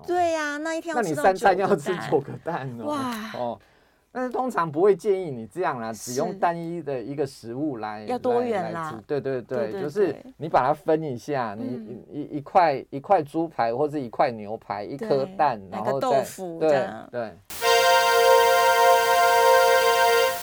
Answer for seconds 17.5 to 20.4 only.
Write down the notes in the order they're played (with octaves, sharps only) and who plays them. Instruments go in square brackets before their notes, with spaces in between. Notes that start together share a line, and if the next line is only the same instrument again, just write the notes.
[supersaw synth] A#4 C5 F5 A#5 G6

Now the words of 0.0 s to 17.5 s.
对呀、啊，那一天要吃那你三餐要吃九个蛋哦。哇哦，但是通常不会建议你这样啦，只用单一的一个食物来要多元啦。对对对，就是你把它分一下，嗯、你一一块一块猪排或者一块牛排，一颗蛋，然后豆腐，对对。